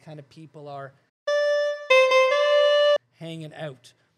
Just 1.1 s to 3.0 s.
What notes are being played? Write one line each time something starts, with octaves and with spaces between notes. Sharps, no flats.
D5
C5
C5
D5